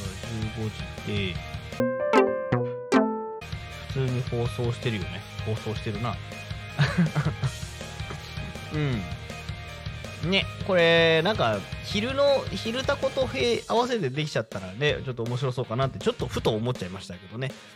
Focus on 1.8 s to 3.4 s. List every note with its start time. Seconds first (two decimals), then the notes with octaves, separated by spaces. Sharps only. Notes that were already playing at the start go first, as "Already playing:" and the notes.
Already playing: B2 C5
2.00 D5
2.13 A3 C4 G4
2.27 C5
2.52 B2 B4
2.92 A3 C4 G4 A4